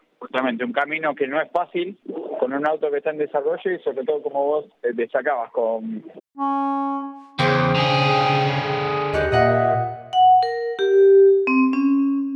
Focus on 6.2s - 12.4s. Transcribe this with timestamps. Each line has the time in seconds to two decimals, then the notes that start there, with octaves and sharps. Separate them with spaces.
6.37 C#4
7.39 E2 C#3 C5 G5 C6 C7
7.75 D3 G#4
9.13 D#2 G4 D#5 F#6 C#7
9.32 A#2 D#5 E5 F#5
10.13 F#5
10.43 A#4
10.79 G4
11.47 C4
11.73 C#4